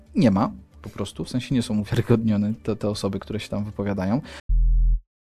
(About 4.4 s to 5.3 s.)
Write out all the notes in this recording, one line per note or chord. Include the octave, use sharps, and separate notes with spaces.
E1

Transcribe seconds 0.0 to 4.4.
nie ma, po prostu, w sensie nie są uwiarygodnione te, te osoby, które się tam wypowiadają.